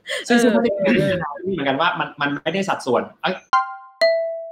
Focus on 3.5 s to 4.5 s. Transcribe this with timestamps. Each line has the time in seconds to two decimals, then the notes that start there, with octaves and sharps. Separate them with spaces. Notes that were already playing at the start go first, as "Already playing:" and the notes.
3.53 G5 C6 F6
4.01 E5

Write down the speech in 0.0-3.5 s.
ซึ่งซึ่งก็เป็นการพิจารณาที่เหมือนกันว่ามันมันไม่ได้สัดส่วนเอ้ย